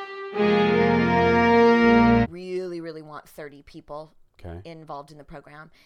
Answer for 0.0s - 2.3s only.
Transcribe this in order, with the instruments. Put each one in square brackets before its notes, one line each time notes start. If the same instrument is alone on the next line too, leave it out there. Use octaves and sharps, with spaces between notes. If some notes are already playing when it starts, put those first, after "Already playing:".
Already playing: [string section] G4
F2 C3 F3 G#3 A#3 F4 G#4
A#3 A#4
A#1 A#2 G#3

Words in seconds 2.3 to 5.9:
really really want 30 people Okay. involved in the program.